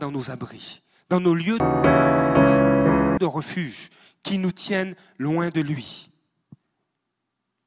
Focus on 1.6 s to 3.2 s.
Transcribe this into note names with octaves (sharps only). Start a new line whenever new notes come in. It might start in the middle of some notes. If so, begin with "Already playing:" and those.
Already playing: D#2 C#3 E3 D#4 F#4
D#2 C#3 E3 C#4 E4
C#2 C#3 E3 C#4 E4
C#2 C#3 E3